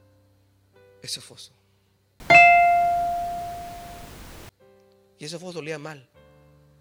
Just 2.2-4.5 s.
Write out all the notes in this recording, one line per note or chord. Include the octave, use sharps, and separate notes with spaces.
F5 E7